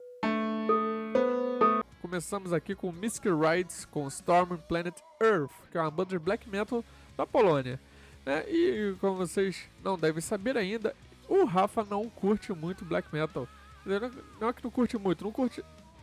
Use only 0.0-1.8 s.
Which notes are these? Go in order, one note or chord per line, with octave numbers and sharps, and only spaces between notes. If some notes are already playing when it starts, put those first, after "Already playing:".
Already playing: B4
A3 D4
A4
B3 C5
A3 A4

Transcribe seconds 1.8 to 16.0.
começamos aqui com Mystic Rides com Storm Planet Earth, que é uma banda de black metal da Polônia. Né? E como vocês não devem saber ainda, o Rafa não curte muito black metal. Não é que não curte muito, não curte.